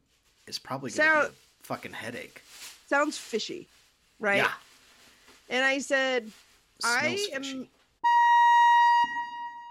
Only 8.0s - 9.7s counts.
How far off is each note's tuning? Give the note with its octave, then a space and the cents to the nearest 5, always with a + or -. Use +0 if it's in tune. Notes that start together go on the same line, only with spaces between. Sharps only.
A#5 +30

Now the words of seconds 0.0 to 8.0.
is probably going to So- be a fucking headache. Sounds fishy, right? Yeah, And I said, I am fishy.